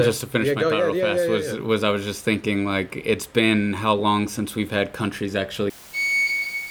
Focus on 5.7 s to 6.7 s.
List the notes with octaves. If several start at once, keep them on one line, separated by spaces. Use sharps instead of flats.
C#7 D7